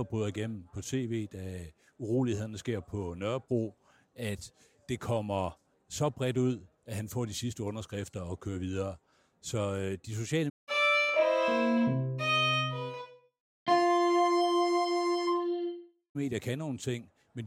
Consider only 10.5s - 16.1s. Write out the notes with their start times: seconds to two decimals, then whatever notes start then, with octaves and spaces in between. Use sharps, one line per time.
10.69 D5 E6
11.16 E4 C5 D#5
11.48 A#3
11.87 C3
12.20 D#5
12.71 B4
13.68 F4 C6